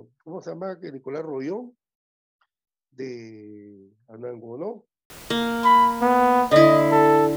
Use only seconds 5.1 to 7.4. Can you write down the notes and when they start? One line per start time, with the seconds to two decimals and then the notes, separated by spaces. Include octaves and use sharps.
5.30 A#3
5.65 B5
6.02 B3
6.51 D3 E4 D#5
6.91 A4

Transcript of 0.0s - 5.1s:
¿cómo se llama? Que Nicolás Rollón, de Anangonó,